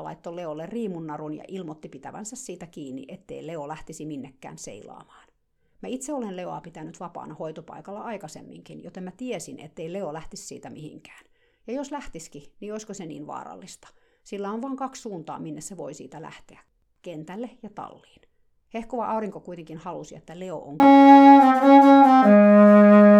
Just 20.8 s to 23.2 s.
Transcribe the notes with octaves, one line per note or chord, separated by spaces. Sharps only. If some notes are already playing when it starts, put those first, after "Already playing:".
Already playing: C#4
C4
C4
C#4
C#4
C4
G#3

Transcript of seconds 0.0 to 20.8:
laittoi Leolle riimunnarun ja ilmoitti pitävänsä siitä kiinni, ettei Leo lähtisi minnekään seilaamaan. Mä itse olen Leoa pitänyt vapaana hoitopaikalla aikaisemminkin, joten mä tiesin, ettei Leo lähtisi siitä mihinkään. Ja jos lähtisikin, niin olisiko se niin vaarallista? Sillä on vain kaksi suuntaa, minne se voi siitä lähteä. Kentälle ja talliin. Hehkuva aurinko kuitenkin halusi, että Leo on